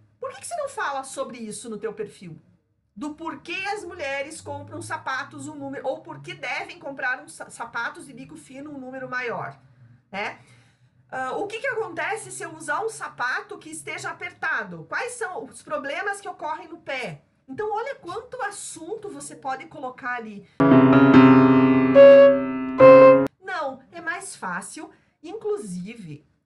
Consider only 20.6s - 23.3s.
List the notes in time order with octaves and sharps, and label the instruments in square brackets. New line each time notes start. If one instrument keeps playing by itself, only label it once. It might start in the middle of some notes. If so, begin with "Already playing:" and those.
Already playing: [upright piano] C#3 E3
C3
C#3
C3
[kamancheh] C#5
[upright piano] C#3 [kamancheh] C5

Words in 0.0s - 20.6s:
Por que, que você não fala sobre isso no teu perfil? Do porquê as mulheres compram sapatos um número ou por que devem comprar um sapatos de bico fino um número maior, né? Uh, o que, que acontece se eu usar um sapato que esteja apertado? Quais são os problemas que ocorrem no pé? Então, olha quanto assunto você pode colocar ali.